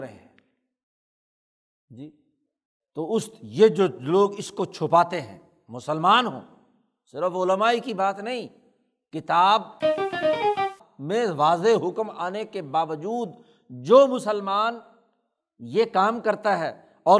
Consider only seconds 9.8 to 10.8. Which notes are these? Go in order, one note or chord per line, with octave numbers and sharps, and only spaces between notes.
D#4
G4
F4
D#4
A#4
G#4
G4